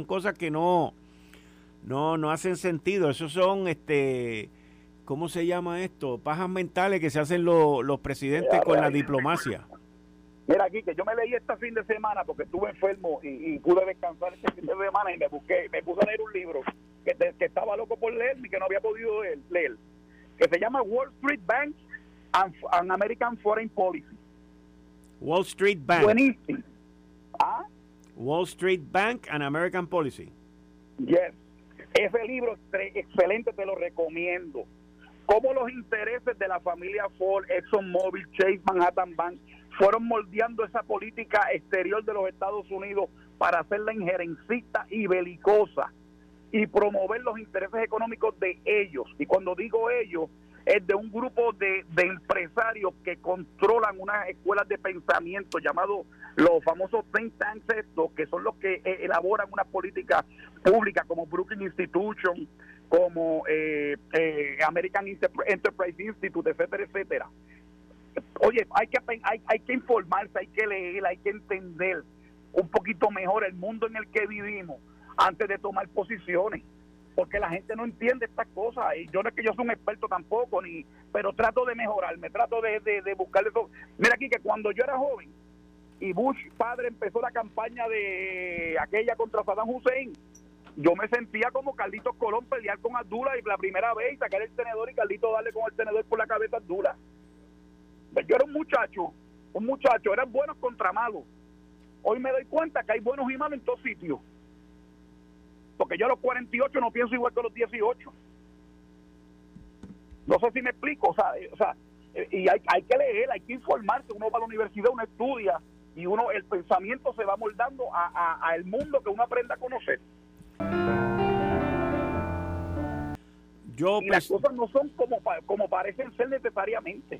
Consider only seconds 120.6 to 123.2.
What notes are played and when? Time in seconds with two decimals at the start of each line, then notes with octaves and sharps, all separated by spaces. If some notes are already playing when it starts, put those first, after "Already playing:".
Already playing: G2 E3 D4 E4
120.72 F4
120.87 C2 A#2
121.18 G4
121.29 G4
121.40 D4
121.50 E2 C3 E3 E4
121.60 D4
121.72 F4
121.81 E4
121.92 D4
122.03 D4
122.12 F2 E3
122.76 D2 D3 D4
122.91 E4